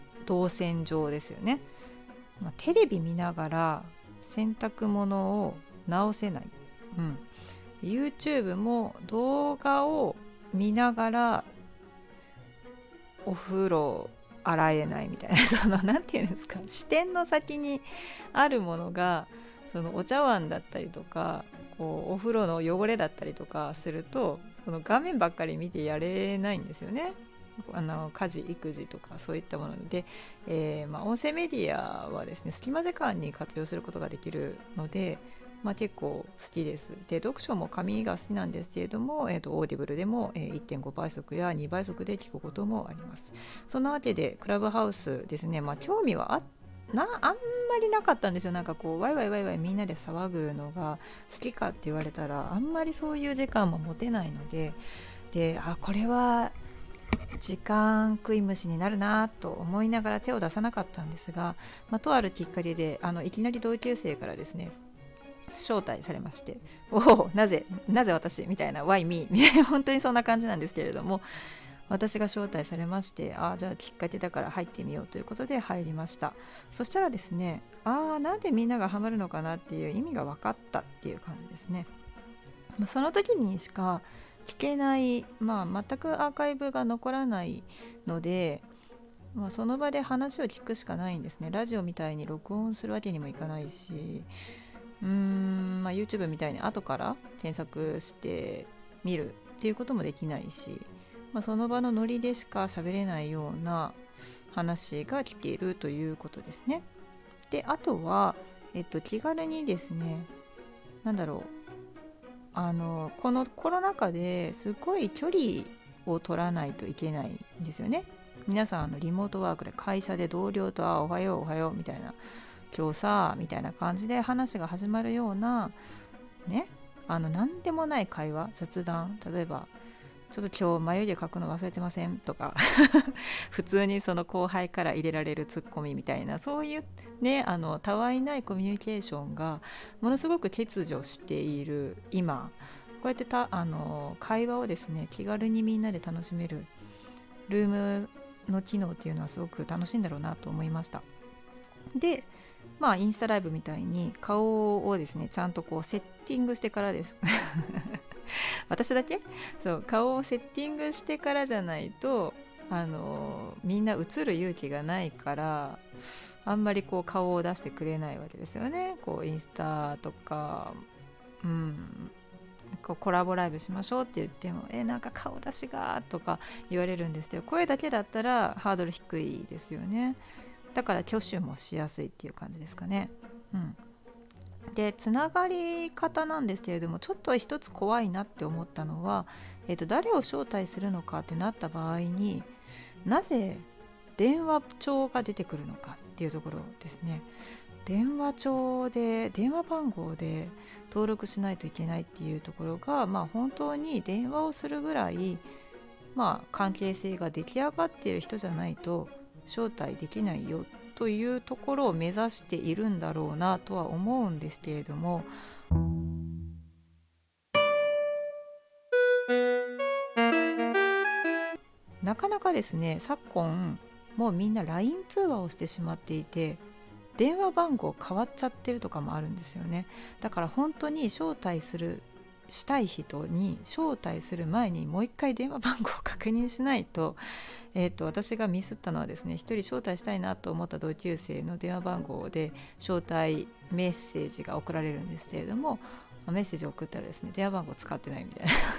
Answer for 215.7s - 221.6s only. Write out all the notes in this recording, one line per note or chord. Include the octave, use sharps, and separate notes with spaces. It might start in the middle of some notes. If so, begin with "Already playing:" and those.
E2 E3
D5
B4
B3
C#5
A#3
E4
A#3
G4
G#5
E4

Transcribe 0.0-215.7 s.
動線上ですよね、まあ、テレビ見ながら洗濯物を直せない、うん、YouTube も動画を 見ながらお風呂洗えないみたいな。その何て言うんですか。視点の先にあるものがそのお茶碗だったりとかこうお風呂の汚れだったりとかするとその画面ばっかり見てやれないんですよね。あの家事育児とかそういったもので、えー、まあ、音声メディアはですね隙間時間に活用することができるので、まあ、結構好きです。で読書も紙が好きなんですけれども、えーと、 Audible でも、えー、1.5倍速や2倍速で聞くこともあります。そんなわけでクラブハウスですね、まあ、興味はあ、あんまりなかったんですよなんかこうワイワイワイワイみんなで騒ぐのが好きかって言われたらあんまりそういう時間も持てないのでであこれは時間食い虫になるなと思いながら手を出さなかったんですが、まあ、とあるきっかけであのいきなり同級生からですね招待されまして おおなぜなぜ私みたいな Why me みたいな 本当にそんな感じなんですけれども 私が招待されましてああじゃあきっかけだから入ってみようということで入りました。そしたらですねああなんでみんながハマるのかなっていう意味が分かったっていう感じですね。その時にしか聞けない、まあ、全くアーカイブが残らないのでまあ、その場で話を聞くしかないんですね。ラジオみたいに録音するわけにもいかないしうーん、あ、YouTube みたいに後から検索して 見るっていうこともできないし、まあ、その場のノリでしか喋れないような話が来ているということですね。であとは、えっと、気軽にですね何だろうあのこのコロナ禍ですごい距離を取らないといけないんですよね皆さんあのリモートワークで会社で同僚と「あおはようおはよう」みたいな「今日さ」みたいな感じで話が始まるようなねあの何でもない会話雑談。例えばちょっと今日眉毛描くの忘れてません？とか普通にその後輩から入れられるツッコミみたいなそういうねあのたわいないコミュニケーションがものすごく欠如している今。こうやってたあの会話をですね気軽にみんなで楽しめるルームの機能っていうのはすごく楽しいんだろうなと思いました。でまあインスタライブみたいに顔をですねちゃんとこうセッティングしてからです。私だけ？そう顔をセッティングしてからじゃないとあのみんな映る勇気がないからあんまりこう顔を出してくれないわけですよね。こうインスタとかうん。こうコラボライブしましょうって言ってもえなんか顔出しがとか言われるんですけど声だけだったらハードル低いですよね。だから挙手もしやすいっていう感じですかね。うん。でつながり方なんですけれどもちょっと一つ怖いなって思ったのは、えーと、誰を招待するのかってなった場合になぜ電話帳が出てくるのかっていうところですね。電話帳で電話番号で登録しないといけないっていうところが、まあ、本当に電話をするぐらい、まあ、関係性が出来上がっている人じゃないと招待できないよというところを目指しているんだろうなとは思うんですけれども